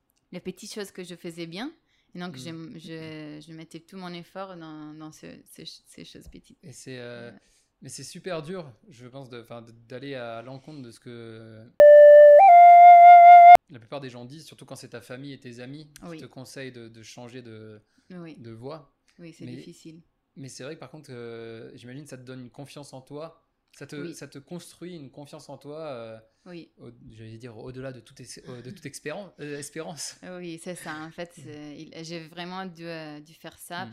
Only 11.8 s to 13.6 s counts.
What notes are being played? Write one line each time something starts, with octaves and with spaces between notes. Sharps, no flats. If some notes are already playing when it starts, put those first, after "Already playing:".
Already playing: D5
G5
F5